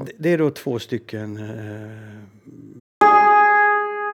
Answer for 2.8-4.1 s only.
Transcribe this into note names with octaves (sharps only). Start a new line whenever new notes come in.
G#4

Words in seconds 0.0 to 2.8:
Det, det är då två stycken eh,